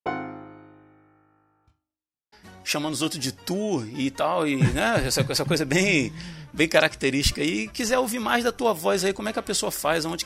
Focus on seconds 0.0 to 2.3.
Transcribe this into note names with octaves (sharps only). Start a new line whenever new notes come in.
G#1 C4 F4 F#5 C6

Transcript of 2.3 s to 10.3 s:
chamando os outros de tu e tal, e né, essa, essa coisa bem, bem característica. E quiser ouvir mais da tua voz aí, como é que a pessoa faz, onde